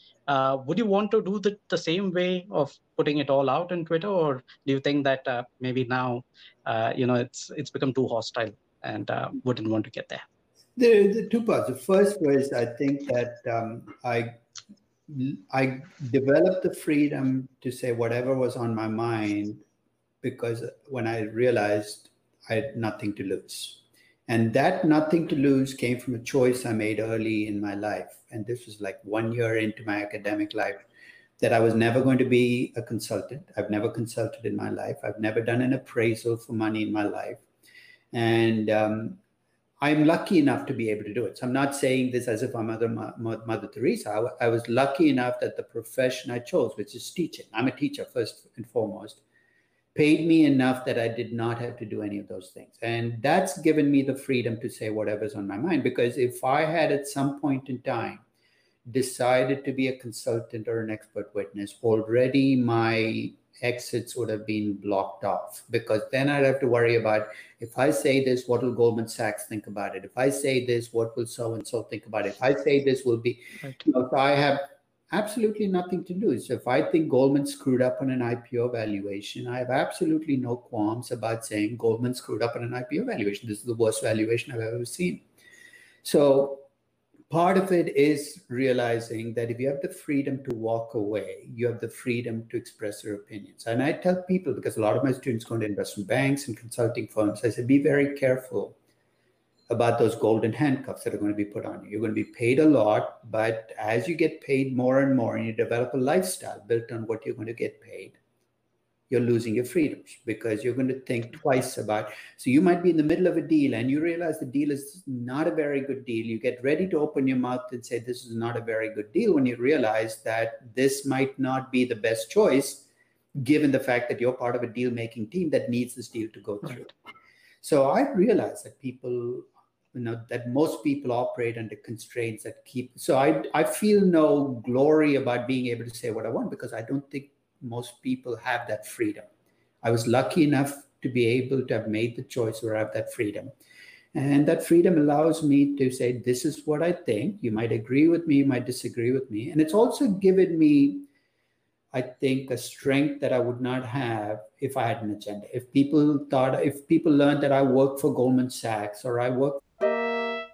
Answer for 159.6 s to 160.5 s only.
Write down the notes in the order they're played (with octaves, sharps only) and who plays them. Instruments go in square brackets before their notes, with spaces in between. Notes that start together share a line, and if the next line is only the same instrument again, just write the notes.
[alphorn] A#3 [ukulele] G4 D#5 [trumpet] E5